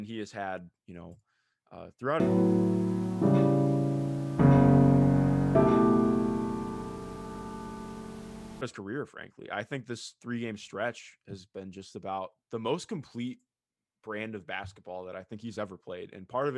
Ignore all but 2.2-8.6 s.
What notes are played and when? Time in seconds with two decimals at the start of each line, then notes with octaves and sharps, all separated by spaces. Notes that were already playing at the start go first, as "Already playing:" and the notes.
Already playing: A2 F#3 B3 E4
3.21 C#3 E3 G3
4.38 F#1 E2 C#3
5.55 B2 A3 E4 G4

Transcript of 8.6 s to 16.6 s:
his career. Frankly, I think this three game stretch has been just about the most complete brand of basketball that I think he's ever played. And part of